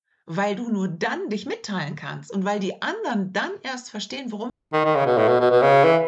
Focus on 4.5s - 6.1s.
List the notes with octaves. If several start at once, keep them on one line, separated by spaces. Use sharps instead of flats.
D#3
D#3
C#3
B2
A2
B2
B2
B2
C#3
E3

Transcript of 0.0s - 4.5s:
Weil du nur dann dich mitteilen kannst und weil die anderen dann erst verstehen, worum